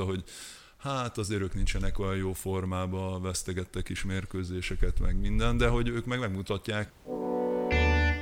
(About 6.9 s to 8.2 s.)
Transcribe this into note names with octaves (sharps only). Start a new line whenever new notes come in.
D3 F#3 B3
D#2 D4